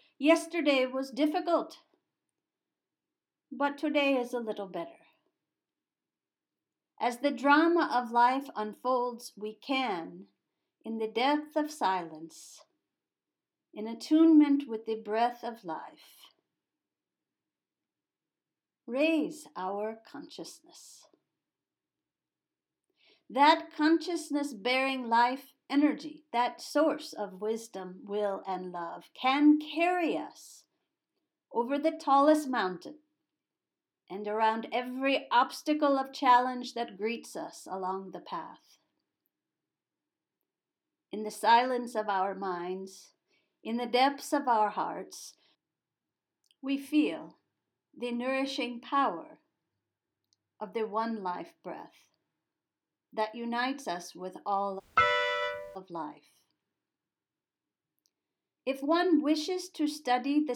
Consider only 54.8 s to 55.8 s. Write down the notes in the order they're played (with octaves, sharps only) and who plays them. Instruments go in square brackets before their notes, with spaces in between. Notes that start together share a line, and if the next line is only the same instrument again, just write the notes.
[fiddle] B4 D5 [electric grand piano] E6 F#6 C7